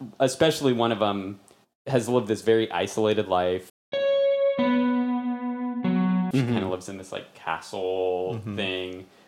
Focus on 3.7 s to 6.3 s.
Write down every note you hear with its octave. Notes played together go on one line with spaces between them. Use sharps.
C#5
B3
F#3